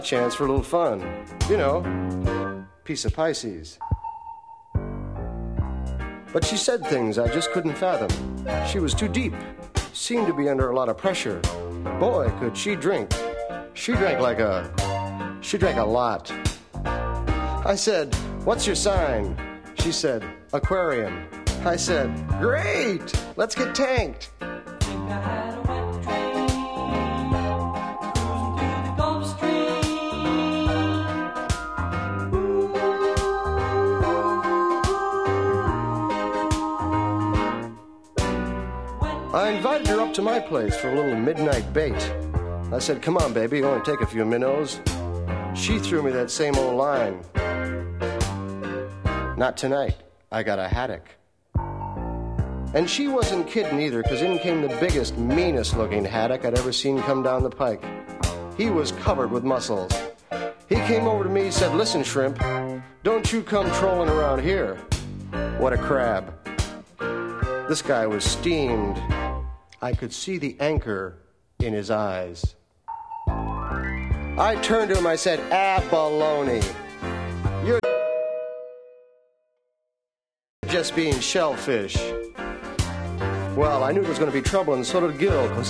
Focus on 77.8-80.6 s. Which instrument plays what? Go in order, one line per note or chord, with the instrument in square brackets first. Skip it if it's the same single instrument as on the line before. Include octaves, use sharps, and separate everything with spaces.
[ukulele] B4 D#5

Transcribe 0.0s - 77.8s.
chance for a little fun. You know, piece of Pisces. But she said things I just couldn't fathom. She was too deep, seemed to be under a lot of pressure. Boy, could she drink. She drank like a. She drank a lot. I said, What's your sign? She said, Aquarium. I said, Great! Let's get tanked. I invited her up to my place for a little midnight bait. I said, Come on, baby, only take a few minnows. She threw me that same old line. Not tonight. I got a haddock. And she wasn't kidding either, because in came the biggest, meanest looking haddock I'd ever seen come down the pike. He was covered with muscles. He came over to me and said, Listen, shrimp, don't you come trolling around here. What a crab. This guy was steamed. I could see the anchor in his eyes. I turned to him, I said, Abalone. You're